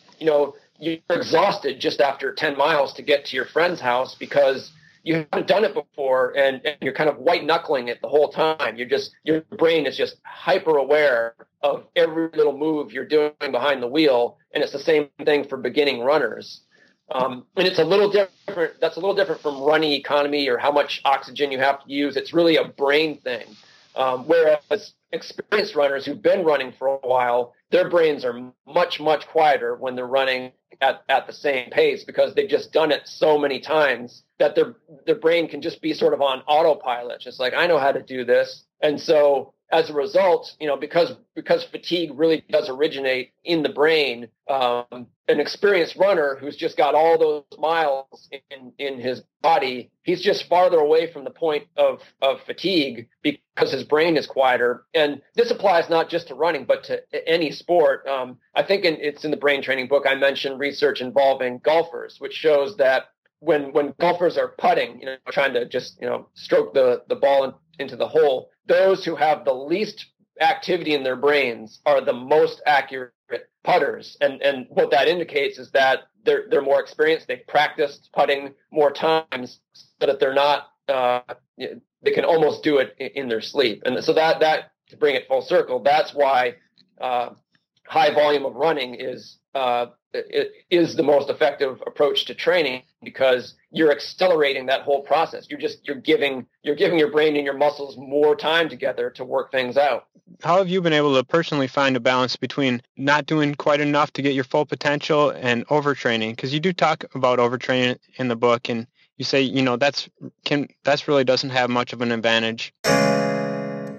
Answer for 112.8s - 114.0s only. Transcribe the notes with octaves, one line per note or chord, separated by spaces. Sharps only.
C#3 E3 G#3 A3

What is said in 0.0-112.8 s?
You know, you're exhausted just after 10 miles to get to your friend's house because you haven't done it before and, and, you're kind of white knuckling it the whole time. You're just your brain is just hyper aware of every little move you're doing behind the wheel, and it's the same thing for beginning runners. Um, and it's a little different. That's a little different from running economy or how much oxygen you have to use. It's really a brain thing. Um, whereas experienced runners who've been running for a while, their brains are much, much quieter when they're running at, at the same pace because they've just done it so many times that their their brain can just be sort of on autopilot. Just like I know how to do this. And so as a result, you know, because because fatigue really does originate in the brain, um, an experienced runner who's just got all those miles in in his body, he's just farther away from the point of of fatigue because his brain is quieter. And this applies not just to running, but to any sport. Um, I think in, it's in the brain training book I mentioned research involving golfers, which shows that when when golfers are putting, you know, trying to just you know stroke the the ball in, into the hole, those who have the least activity in their brains are the most accurate putters, and and what that indicates is that they're they're more experienced. They've practiced putting more times, so that they're not uh, they can almost do it in their sleep. And so that that to bring it full circle, that's why uh, high volume of running is uh, is the most effective approach to training because you're accelerating that whole process. You're just you're giving you're giving your brain and your muscles more time together to work things out. How have you been able to personally find a balance between not doing quite enough to get your full potential and overtraining? Because you do talk about overtraining in the book, and you say you know that's can that's really doesn't have much of an advantage.